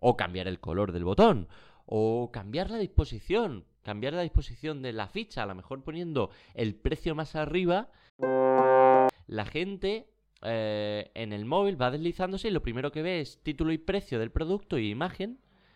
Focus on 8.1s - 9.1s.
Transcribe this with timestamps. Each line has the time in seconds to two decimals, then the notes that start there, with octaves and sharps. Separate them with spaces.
8.22 C3 C5
8.58 C4
8.94 D#5